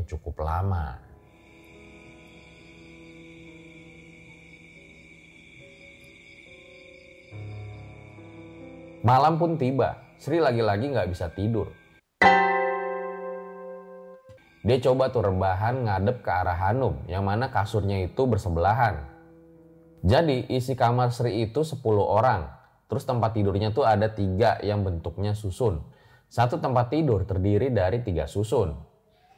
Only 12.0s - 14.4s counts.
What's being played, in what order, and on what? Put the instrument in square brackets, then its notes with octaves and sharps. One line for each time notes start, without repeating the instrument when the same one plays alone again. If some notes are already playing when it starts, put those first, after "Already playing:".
[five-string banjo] F#3 G4 [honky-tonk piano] C5 A6 B6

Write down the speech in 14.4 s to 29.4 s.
Dia coba tuh rebahan ngadep ke arah Hanum, yang mana kasurnya itu bersebelahan. Jadi isi kamar Sri itu 10 orang. Terus tempat tidurnya tuh ada tiga yang bentuknya susun. Satu tempat tidur terdiri dari tiga susun.